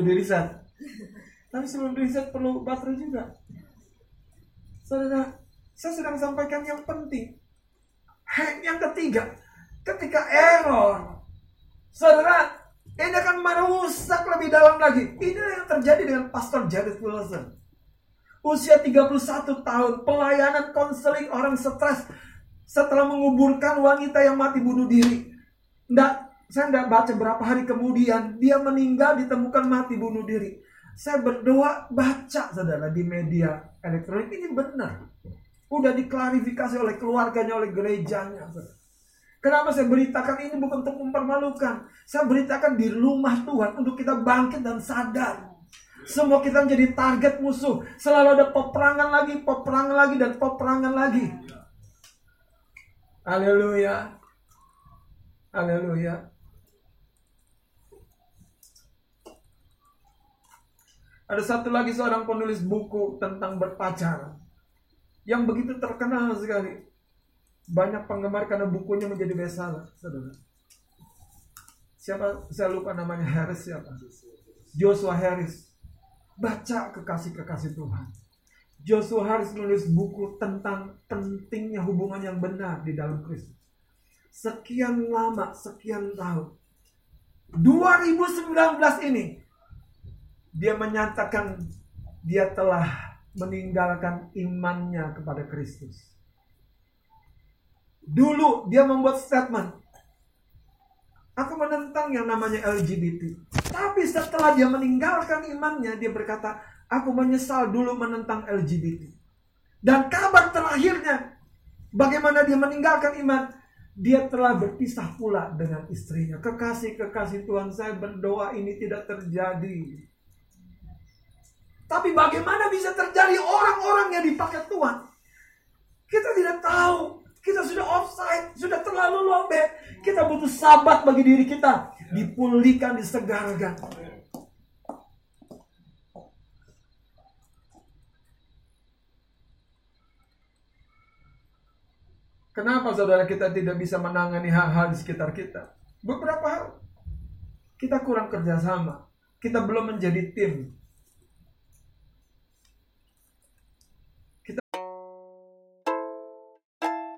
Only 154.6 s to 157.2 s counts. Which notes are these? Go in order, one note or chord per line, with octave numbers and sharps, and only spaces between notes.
F#3
E4 A4 C5
E4 F5 G#5 A5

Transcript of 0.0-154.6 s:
diriset. Tapi sebelum diriset perlu baterai juga. Saudara, saya sedang sampaikan yang penting. Yang ketiga, ketika error, saudara, ini akan merusak lebih dalam lagi. Ini yang terjadi dengan Pastor Jared Wilson. Usia 31 tahun, pelayanan konseling orang stres setelah menguburkan wanita yang mati bunuh diri. Nggak, saya tidak baca berapa hari kemudian dia meninggal ditemukan mati bunuh diri. Saya berdoa baca saudara di media elektronik ini benar. Udah diklarifikasi oleh keluarganya, oleh gerejanya. Kenapa saya beritakan ini bukan untuk mempermalukan. Saya beritakan di rumah Tuhan untuk kita bangkit dan sadar. Semua kita menjadi target musuh. Selalu ada peperangan lagi, peperangan lagi, dan peperangan lagi. Haleluya. Haleluya. Ada satu lagi seorang penulis buku tentang berpacaran. Yang begitu terkenal sekali. Banyak penggemar karena bukunya menjadi bestseller, saudara. Siapa? Saya lupa namanya Harris siapa? Joshua Harris Baca kekasih-kekasih Tuhan. Joshua harus menulis buku tentang pentingnya hubungan yang benar di dalam Kristus. Sekian lama, sekian tahun. 2019 ini dia menyatakan dia telah meninggalkan imannya kepada Kristus. Dulu dia membuat statement, Aku menentang yang namanya LGBT. Tapi setelah dia meninggalkan imannya, dia berkata, aku menyesal dulu menentang LGBT. Dan kabar terakhirnya, bagaimana dia meninggalkan iman, dia telah berpisah pula dengan istrinya. Kekasih-kekasih Tuhan saya berdoa ini tidak terjadi. Tapi bagaimana bisa terjadi orang-orang yang dipakai Tuhan? Kita tidak tahu. Kita sudah offside, sudah terlalu lobet. Kita butuh sabat bagi diri kita. Dipulihkan, disegarkan. Kenapa saudara kita tidak bisa menangani hal-hal di sekitar kita? Beberapa hal. Kita kurang kerjasama. Kita belum menjadi tim. Kita